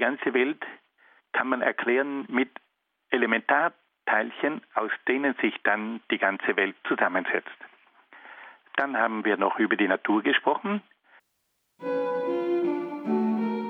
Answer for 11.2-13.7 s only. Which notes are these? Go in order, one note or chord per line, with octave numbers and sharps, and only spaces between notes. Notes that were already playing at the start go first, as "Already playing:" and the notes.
C#4 B4
F4
D4
A3 F#4
A#4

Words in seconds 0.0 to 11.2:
ganze Welt kann man erklären mit Elementarteilchen, aus denen sich dann die ganze Welt zusammensetzt. Dann haben wir noch über die Natur gesprochen.